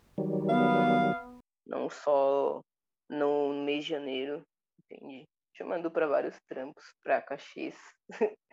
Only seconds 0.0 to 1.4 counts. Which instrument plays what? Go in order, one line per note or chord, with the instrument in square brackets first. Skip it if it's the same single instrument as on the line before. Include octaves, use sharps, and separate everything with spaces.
[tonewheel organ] D#3 F#3 G3
[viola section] B3 [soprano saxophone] F5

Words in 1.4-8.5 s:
Não só no mês de janeiro, entende? chamando para vários trampos, para cachês,